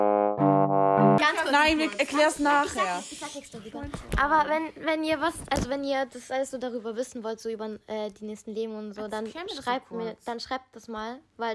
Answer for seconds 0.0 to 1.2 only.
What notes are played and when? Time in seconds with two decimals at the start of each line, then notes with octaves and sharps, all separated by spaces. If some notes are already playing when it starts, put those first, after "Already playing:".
Already playing: G#2
0.38 G2 D3 G3 D4
0.68 G2
0.97 D3 G#3 D4 G4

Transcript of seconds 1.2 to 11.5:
Ganz kurz. Nein, wir erklär's nachher. Ich sag nichts darüber. Aber wenn, wenn ihr was, also wenn ihr das alles so darüber wissen wollt, so über äh, die nächsten Leben und so, dann schreibt mir, dann schreibt das mal, weil